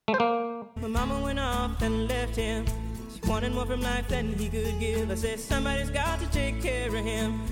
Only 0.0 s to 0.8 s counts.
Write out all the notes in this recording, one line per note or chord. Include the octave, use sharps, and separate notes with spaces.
A3
C5
A#3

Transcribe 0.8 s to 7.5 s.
My mama went off and left him. Wanted more from life than he could give. I said, somebody's got to take care of him.